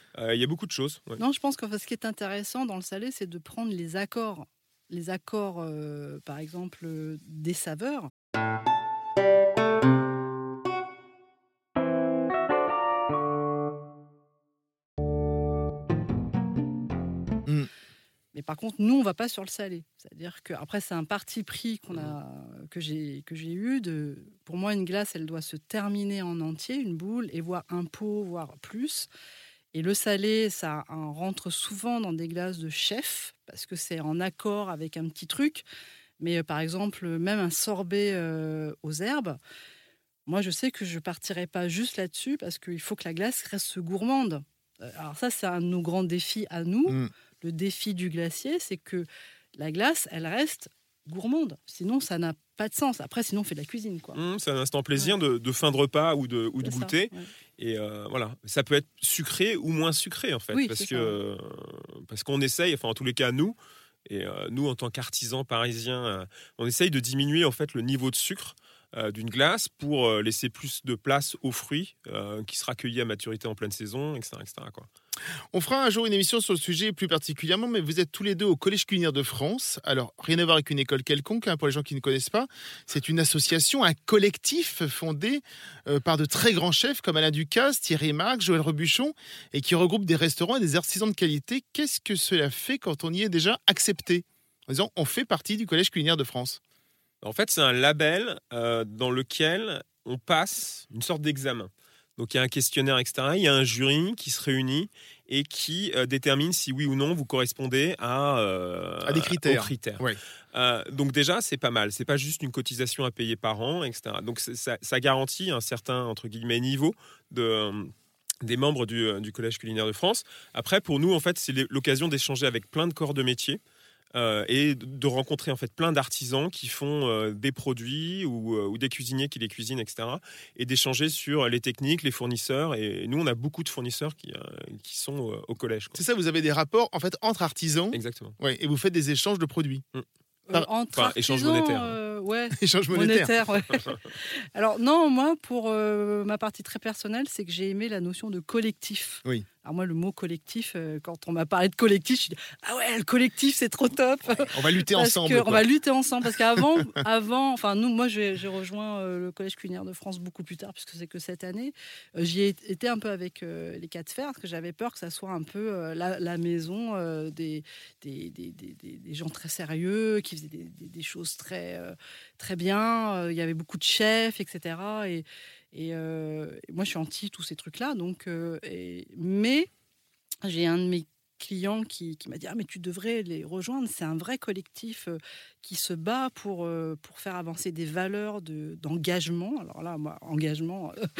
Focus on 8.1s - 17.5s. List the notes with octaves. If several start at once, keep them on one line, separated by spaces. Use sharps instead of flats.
A2
A5
G3
A3
C3
F#4
E3 C4 E4
F#4 E5
D4 F#4 A4 C5 D5
F4 D5 A#5 D6
D3 C#6
D2 D3
F1 A2 D#3 F3
A1 E2 G#2 B2
B2 F#3 G#3 A#3
C3 A#3 D4
F1 F2
C2 A3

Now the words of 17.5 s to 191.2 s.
Mm. Mais par contre, nous, on va pas sur le salé. C'est-à-dire que après, c'est un parti pris qu'on a, que j'ai que j'ai eu. De, pour moi, une glace, elle doit se terminer en entier, une boule, et voir un pot, voire plus. Et le salé, ça rentre souvent dans des glaces de chef parce que c'est en accord avec un petit truc. Mais euh, par exemple, même un sorbet euh, aux herbes, moi je sais que je partirai pas juste là-dessus parce qu'il faut que la glace reste gourmande. Euh, alors ça, c'est un de nos grands défis à nous. Mm. Le défi du glacier, c'est que la glace, elle reste gourmande. Sinon, ça n'a pas de sens. Après, sinon, on fait de la cuisine. quoi. Mm, c'est un instant plaisir de, fin de repas ou de, ou de goûter. Et voilà, ça peut être sucré ou moins sucré en fait, parce que parce qu'on essaye, enfin en tous les cas nous, et euh, nous, en tant qu'artisans parisiens, euh, on essaye de diminuer en fait le niveau de sucre euh, d'une glace pour laisser plus de place aux fruits qui sera cueilli à maturité en pleine saison, etc. etc. quoi. On fera un jour une émission sur le sujet plus particulièrement, mais vous êtes tous les deux au Collège culinaire de France. Alors, rien à voir avec une école quelconque, hein, pour les gens qui ne connaissent pas. C'est une association, un collectif fondé euh, par de très grands chefs comme Alain Ducasse, Thierry Marx, Joël Rebuchon, et qui regroupe des restaurants et des artisans de qualité. Qu'est-ce que cela fait quand on y est déjà accepté En disant, on fait partie du Collège culinaire de France? En fait, c'est un label euh, dans lequel on passe une sorte d'examen. Donc il y a un questionnaire, etc. Il y a un jury qui se réunit et qui euh, détermine si oui ou non vous correspondez à, euh, à des critères. critères. Euh, donc déjà, c'est pas mal. C'est pas juste une cotisation à payer par an, etc. Donc ça, ça, garantit un certain entre guillemets niveau de des membres du, du, Collège culinaire de France. Après, pour nous, en fait, c'est l'occasion d'échanger avec plein de corps de métier. Euh, et de rencontrer en fait plein d'artisans qui font euh, des produits ou, euh, ou, des cuisiniers qui les cuisinent, etc. Et d'échanger sur les techniques, les fournisseurs. Et nous, on a beaucoup de fournisseurs qui, qui sont au collège. C'est ça, vous avez des rapports en fait entre artisans. Exactement. Ouais, et vous faites des échanges de produits. Mm. entre enfin, échange monétaire. ouais. échange monétaire. ouais. Alors non, moi, pour ma partie très personnelle, c'est que j'ai aimé la notion de collectif. Oui. Alors moi, le mot collectif, euh, quand on m'a parlé de collectif, je dis ah ouais, le collectif, c'est trop top. on va lutter ensemble. on va lutter ensemble parce qu'avant, avant, enfin nous, moi, j'ai rejoint euh, le collège culinaire de France beaucoup plus tard puisque c'est que cette année. Euh, j'y ai été un peu avec les quatre fers parce que j'avais peur que ça soit un peu la, maison des des, des, des, gens très sérieux qui faisaient des, choses très très bien. Il y avait beaucoup de chefs, etc. Et et moi, je suis anti tous ces trucs-là. Donc, et, mais j'ai un de mes client qui, m'a dit ah mais tu devrais les rejoindre. C'est un vrai collectif euh, qui se bat pour euh, pour faire avancer des valeurs de d'engagement. Alors là, moi, engagement,